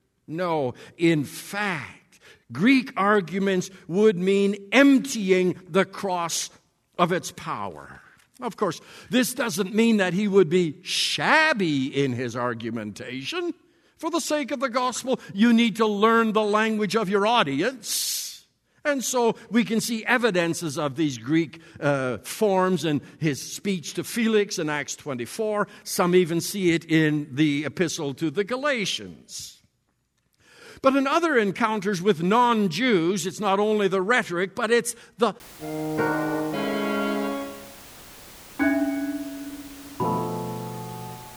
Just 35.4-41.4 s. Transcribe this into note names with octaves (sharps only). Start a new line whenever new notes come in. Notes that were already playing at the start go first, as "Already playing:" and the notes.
D#3 F5
G#3 D4 F#4 A#4 C5
G#3 A3 C#4 E4 F5
C#4 D4 E5 F#6 G#6 C#7
B2 F3 A3 B5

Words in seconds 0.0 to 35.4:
No, in fact, Greek arguments would mean emptying the cross of its power. Of course, this doesn't mean that he would be shabby in his argumentation. For the sake of the gospel, you need to learn the language of your audience. And so we can see evidences of these Greek uh, forms in his speech to Felix in Acts 24. Some even see it in the epistle to the Galatians. But in other encounters with non Jews, it's not only the rhetoric, but it's the